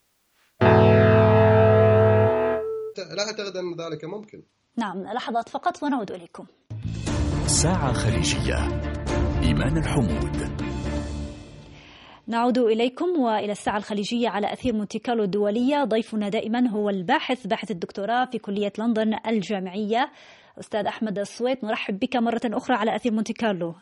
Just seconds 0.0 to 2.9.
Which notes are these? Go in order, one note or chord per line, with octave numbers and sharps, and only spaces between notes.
E2 G#2 B2 A4 E5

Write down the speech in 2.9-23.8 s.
لا أعتقد أن ذلك ممكن. نعم لحظات فقط ونعود إليكم. ساعة خليجية. إيمان الحمود. نعود إليكم وإلى الساعة الخليجية على أثير مونتي كارلو الدولية. ضيفنا دائما هو الباحث باحث الدكتوراه في كلية لندن الجامعية. أستاذ أحمد الصويت نرحب بك مرة أخرى على أثير مونتي كارلو.